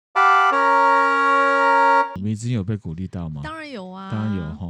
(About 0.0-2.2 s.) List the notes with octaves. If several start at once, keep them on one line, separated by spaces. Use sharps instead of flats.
G4 F5 F#5 A5 B5 D6
C#4 A#4 C#5 A#5